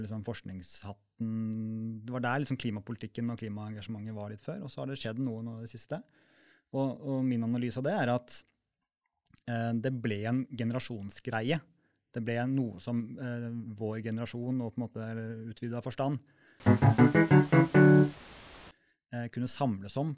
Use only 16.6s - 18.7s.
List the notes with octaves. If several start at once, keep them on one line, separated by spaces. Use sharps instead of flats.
G#2 B2
A2 C#3
B2 D3
E3 G#3
D3 F#3
C#3 E3
D3 F#3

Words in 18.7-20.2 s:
eh, kunne samles om